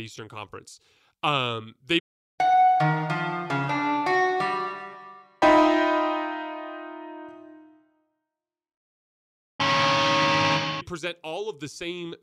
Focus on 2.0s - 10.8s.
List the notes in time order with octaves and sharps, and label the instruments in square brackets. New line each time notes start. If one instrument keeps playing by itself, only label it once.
[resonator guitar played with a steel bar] F#5
D#3
F3
C#3
D4
F#4
G3
[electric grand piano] D#4 F4 D#5 E5 G5 B5
[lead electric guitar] D#3 C#4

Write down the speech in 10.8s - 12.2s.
present all of the same